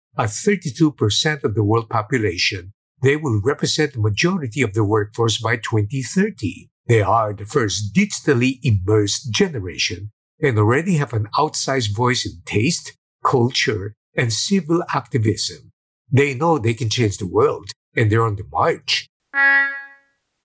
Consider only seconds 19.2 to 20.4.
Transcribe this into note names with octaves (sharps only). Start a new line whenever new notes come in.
C#4